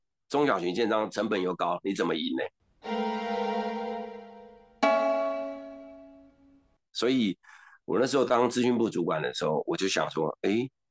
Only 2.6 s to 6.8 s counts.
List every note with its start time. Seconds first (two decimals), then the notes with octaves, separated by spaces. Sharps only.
2.84 G#3 A3 A#4 B4 F5 G5
4.83 C#4 E5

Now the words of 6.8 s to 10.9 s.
所以，我那时候当资讯部主管的时候，我就想说，哎，